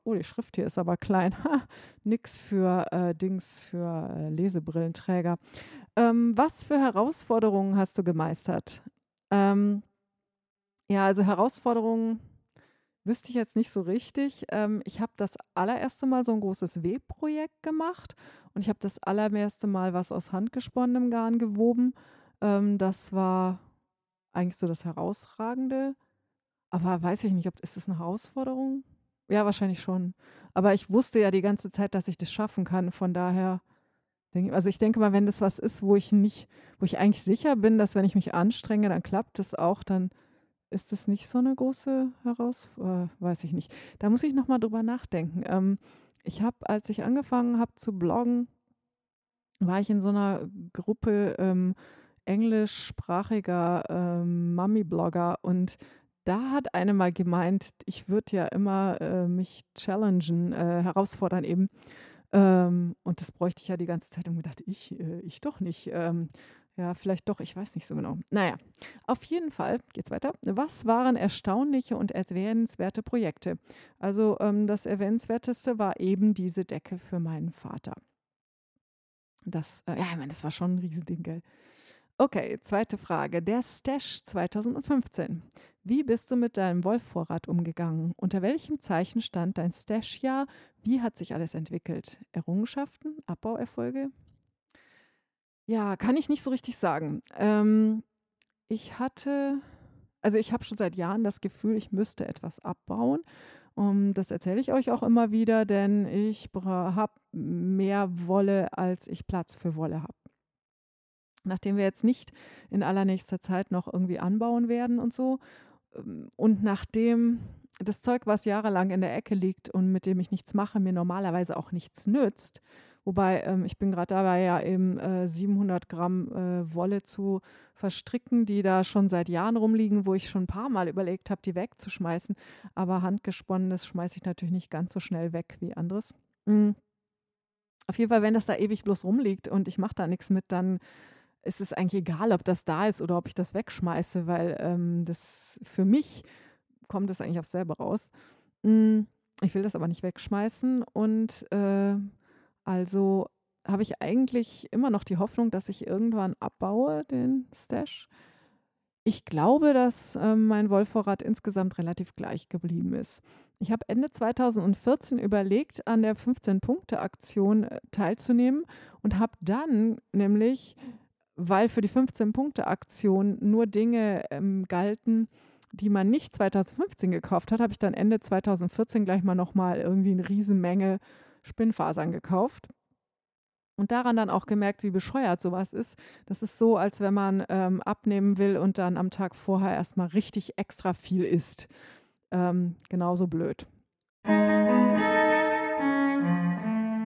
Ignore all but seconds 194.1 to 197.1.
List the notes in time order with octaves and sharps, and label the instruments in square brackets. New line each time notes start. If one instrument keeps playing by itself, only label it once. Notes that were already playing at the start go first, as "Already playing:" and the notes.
[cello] G#3 D#4
G#3 B3
D#4 A4
C#4
F3
A3